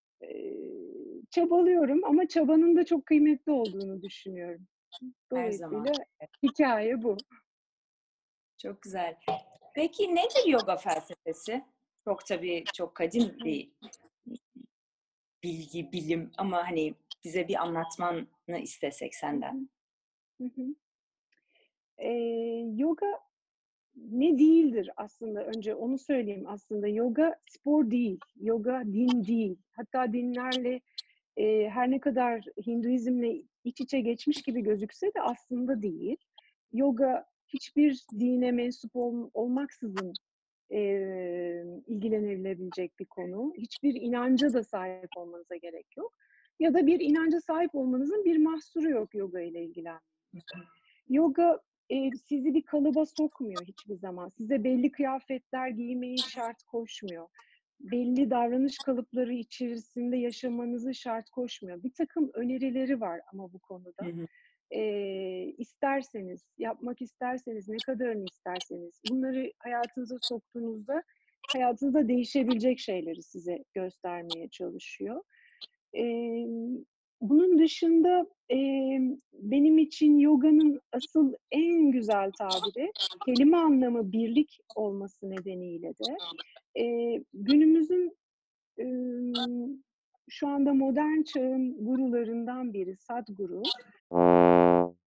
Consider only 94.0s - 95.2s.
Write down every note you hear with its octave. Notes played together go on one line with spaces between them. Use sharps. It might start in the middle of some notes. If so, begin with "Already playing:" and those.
F2